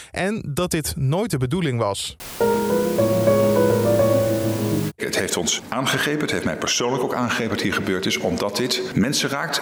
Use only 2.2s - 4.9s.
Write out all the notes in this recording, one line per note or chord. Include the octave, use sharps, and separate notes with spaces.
G#3 A#4
G#3
F3 B4
F3
A2 C#5
F3
G#3 C#5
G#3
F3 B4
A2 A#4
F3 D5
A2 C#5
C4
A2
A2
G#3
D#3